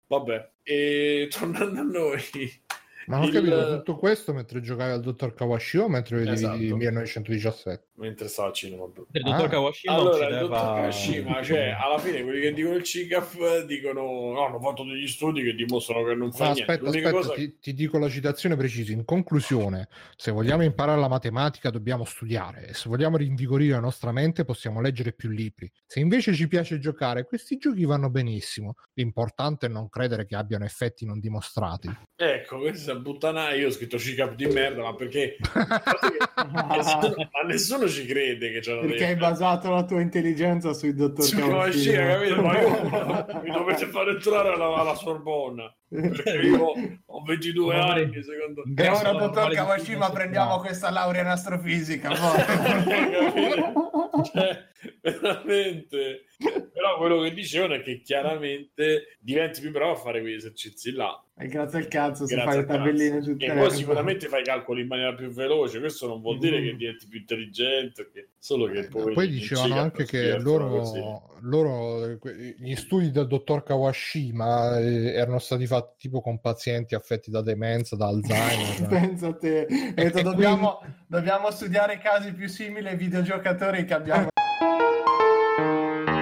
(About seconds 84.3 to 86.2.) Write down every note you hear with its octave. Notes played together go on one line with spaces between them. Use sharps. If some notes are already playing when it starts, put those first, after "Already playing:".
G#5
E4
A#4
C6
A4
D#3
D#2